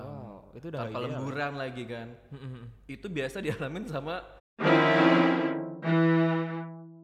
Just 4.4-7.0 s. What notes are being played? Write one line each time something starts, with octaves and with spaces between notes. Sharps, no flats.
D3 D#3 F3 C4 C#4 E4
E3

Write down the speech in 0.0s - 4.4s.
Oh, itu udah Tanpa lemburan lagi kan. Itu biasa dialamin sama